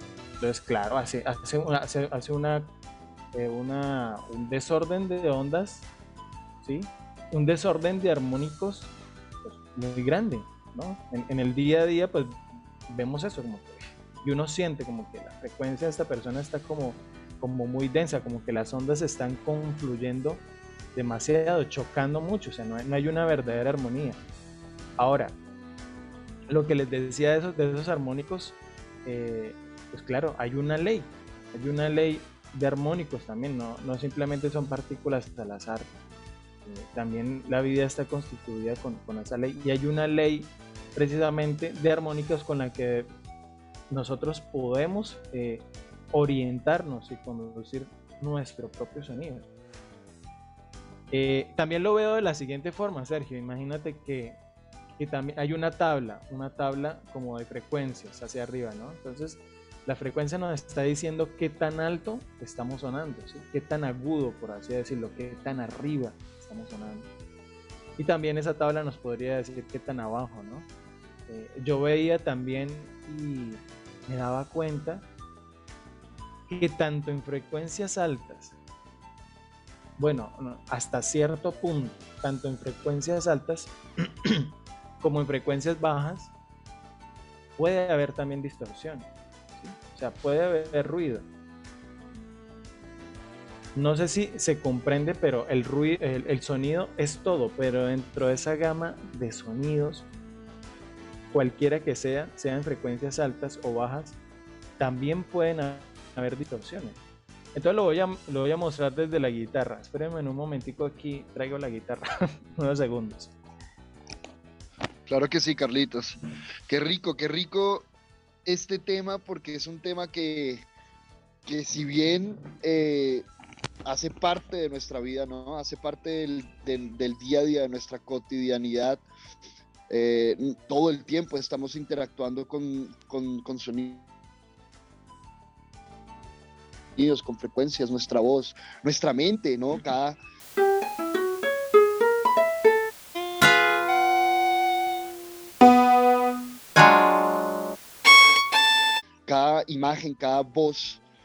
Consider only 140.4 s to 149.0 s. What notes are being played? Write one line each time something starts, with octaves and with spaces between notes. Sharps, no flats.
G4
G#5
E4
F#4
C#5
G#4
A#4
B5
E5
A4
F4
F4 G#4 B4 F5
F#5
B3
F#3 G#3 D4 F4 F#4 G#5
C#6
A5